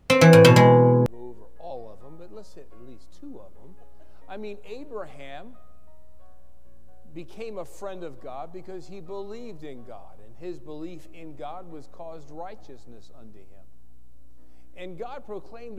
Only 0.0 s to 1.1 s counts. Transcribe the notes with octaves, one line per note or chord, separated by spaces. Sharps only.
C4
E3
A2
B2
G#3